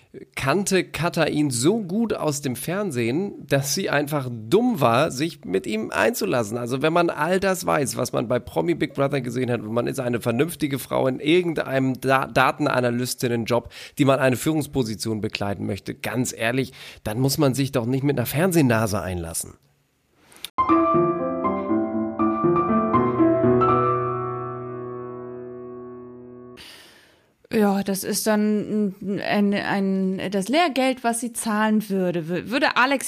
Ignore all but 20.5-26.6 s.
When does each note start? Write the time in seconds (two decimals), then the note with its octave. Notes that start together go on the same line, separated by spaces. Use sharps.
20.58 C6
20.69 E4 D6
20.94 F3
21.19 C4
21.44 G3 C6
21.69 A2
21.94 A2
22.19 A2 D6
22.44 F3
22.56 D6
22.69 A3
22.94 B2 C6
23.19 E4
23.43 B2
23.61 E6
23.68 B3 D6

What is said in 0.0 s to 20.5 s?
kannte Katha ihn so gut aus dem Fernsehen, dass sie einfach dumm war, sich mit ihm einzulassen. Also wenn man all das weiß, was man bei Promi Big Brother gesehen hat, und man ist eine vernünftige Frau in irgendeinem da Datenanalystinnenjob, die man eine Führungsposition bekleiden möchte, ganz ehrlich, dann muss man sich doch nicht mit einer Fernsehnase einlassen.